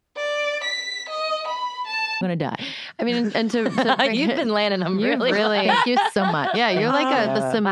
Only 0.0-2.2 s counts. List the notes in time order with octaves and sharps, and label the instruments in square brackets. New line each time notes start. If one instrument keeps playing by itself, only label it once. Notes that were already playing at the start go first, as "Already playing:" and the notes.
[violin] D5
B6
D#5
B5
A5